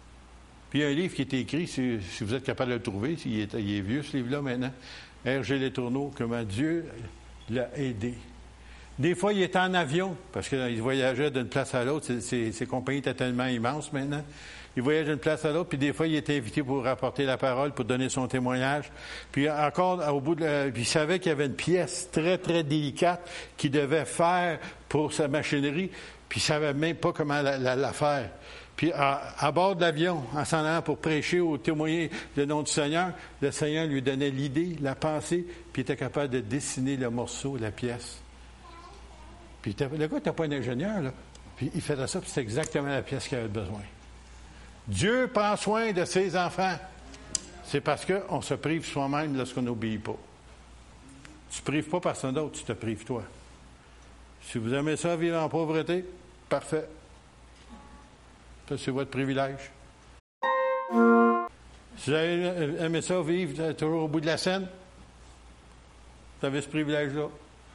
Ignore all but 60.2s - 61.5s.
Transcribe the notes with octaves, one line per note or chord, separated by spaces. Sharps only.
C5 A#5
A#3 F4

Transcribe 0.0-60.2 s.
Puis il y a un livre qui est écrit, si, vous êtes capable de le trouver, il est, il est vieux ce livre-là maintenant, R.G. Letourneau, comment Dieu l'a aidé. Des fois, il était en avion, parce qu'il voyageait d'une place à l'autre. Ses, compagnies étaient tellement immenses maintenant. Il voyageait d'une place à l'autre, puis des fois, il était invité pour rapporter la parole, pour donner son témoignage. Puis encore, au bout de puis il savait qu'il y avait une pièce très, très délicate qu'il devait faire pour sa machinerie, puis il savait même pas comment la, faire. Puis à, bord de l'avion, en s'en allant pour prêcher ou témoigner le nom du Seigneur, le Seigneur lui donnait l'idée, la pensée, puis il était capable de dessiner le morceau, la pièce. Puis le gars n'était pas un ingénieur, là. Puis il faisait ça, puis c'est exactement la pièce qu'il avait besoin. Dieu prend soin de ses enfants. C'est parce qu'on se prive soi-même lorsqu'on n'obéit pas. Tu ne prives pas personne d'autre, tu te prives toi. Si vous aimez ça, vivre en pauvreté, parfait. C'est votre privilège.